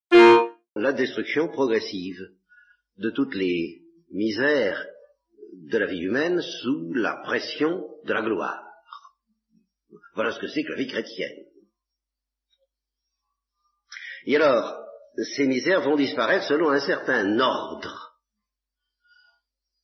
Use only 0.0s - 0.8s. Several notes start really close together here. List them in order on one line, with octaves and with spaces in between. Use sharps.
F4 A#3 D#4